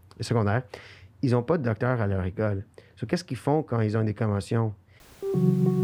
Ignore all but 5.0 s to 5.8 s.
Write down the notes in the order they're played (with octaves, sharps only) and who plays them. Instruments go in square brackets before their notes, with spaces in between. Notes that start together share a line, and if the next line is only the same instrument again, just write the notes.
[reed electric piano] G4
C#3 E3 F#3 F#4
F#4